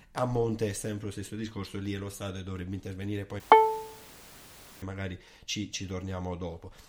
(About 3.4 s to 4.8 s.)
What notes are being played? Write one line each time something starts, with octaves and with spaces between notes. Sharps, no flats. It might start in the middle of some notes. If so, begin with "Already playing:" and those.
A4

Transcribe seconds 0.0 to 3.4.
a monte è sempre lo stesso discorso, lì è lo Stato e dovrebbe intervenire, poi